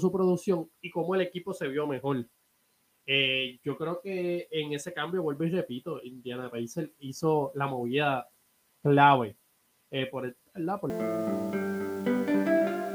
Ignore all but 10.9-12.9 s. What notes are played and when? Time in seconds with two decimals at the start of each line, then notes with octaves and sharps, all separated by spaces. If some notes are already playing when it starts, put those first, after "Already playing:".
Already playing: F3 A3
11.00 A2
11.27 G2
11.53 G3
11.80 G2
12.06 G3 B3
12.28 D4
12.34 G3
12.47 E4
12.61 G3
12.67 F4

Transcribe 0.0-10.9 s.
su producción y cómo el equipo se vio mejor. Eh, yo creo que en ese cambio, vuelvo y repito, Indiana Pacers hizo la movida clave eh, por, el, por